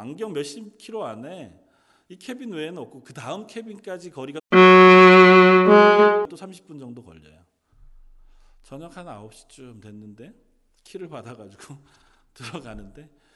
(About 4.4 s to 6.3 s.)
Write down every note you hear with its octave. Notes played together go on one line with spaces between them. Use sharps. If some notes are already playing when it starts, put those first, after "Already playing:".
F#3
G#3